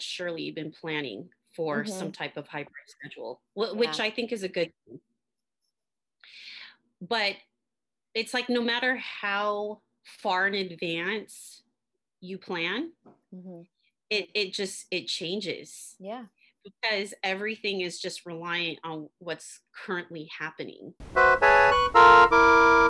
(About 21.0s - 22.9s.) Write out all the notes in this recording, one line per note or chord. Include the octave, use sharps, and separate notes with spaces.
F#4 B4 C5 E5
G#4 B4 C#5 E5 G#5 A5
B4 C#6 F#6
F4 A4 A#4 F5 A#5 E6
E4 A#4 D6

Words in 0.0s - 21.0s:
surely been planning for mm-hmm. some type of hybrid schedule which yeah. i think is a good thing but it's like no matter how far in advance you plan, mm-hmm. it, it just it changes. Yeah. because everything is just reliant on what's currently happening